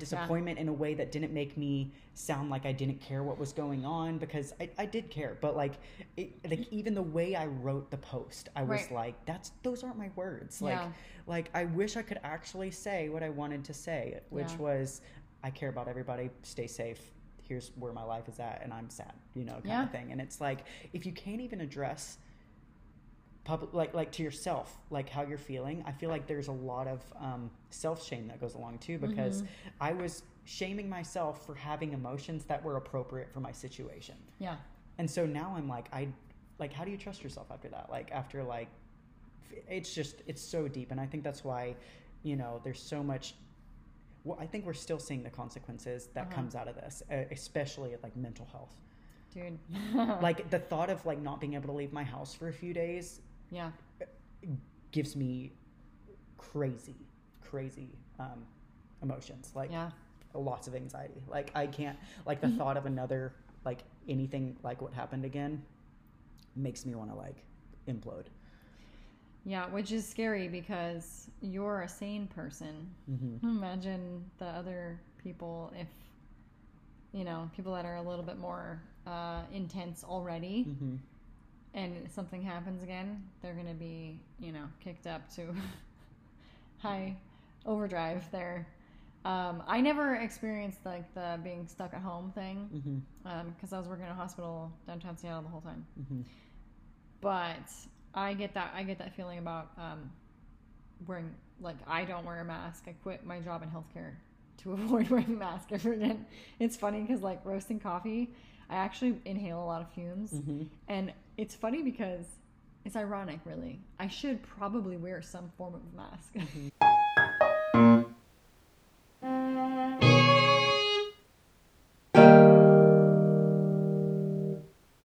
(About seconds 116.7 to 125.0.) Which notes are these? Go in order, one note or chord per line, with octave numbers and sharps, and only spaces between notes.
G#5
G#6
D#5
A#2
C4
B2 D#3 G#4 C#5
D#3 G3 A#3 G4 G5